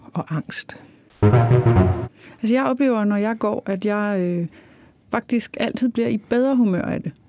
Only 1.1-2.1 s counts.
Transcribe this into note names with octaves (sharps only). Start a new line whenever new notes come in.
G#2
B2
A#2
B2
A#2
F#2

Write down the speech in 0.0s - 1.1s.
og angst.